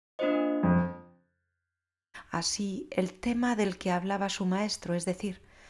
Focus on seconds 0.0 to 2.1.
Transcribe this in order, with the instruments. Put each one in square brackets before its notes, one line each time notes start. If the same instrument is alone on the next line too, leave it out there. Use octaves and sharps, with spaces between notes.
[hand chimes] A#3 D4 F4 C5 D#5
[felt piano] F2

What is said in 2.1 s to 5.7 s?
así el tema del que hablaba su maestro, es decir,